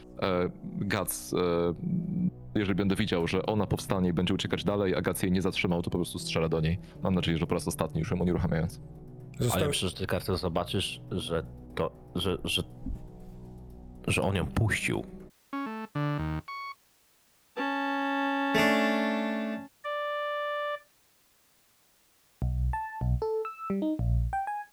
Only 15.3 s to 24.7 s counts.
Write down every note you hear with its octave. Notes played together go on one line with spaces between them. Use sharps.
C#4
A3
D3
D#2
C#6
C#4 A5
A3 D4
D5
B1
A5
B1
A4
E6
G3
D#4
A#1
G5
G#5